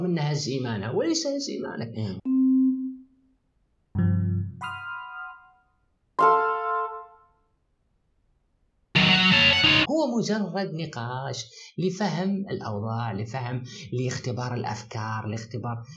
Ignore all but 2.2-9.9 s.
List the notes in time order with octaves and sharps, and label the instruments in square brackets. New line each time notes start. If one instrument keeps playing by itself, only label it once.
[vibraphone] C4
[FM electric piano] G2 C3 F3
F#5 B5 C6 D#6 F6
[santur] A4 F5 C6
[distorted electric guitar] D#3 F#3
F#3
C#5 A5
F#5
D#4 C#5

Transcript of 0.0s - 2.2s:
منه هز إيمانه وليس هز إيمانك.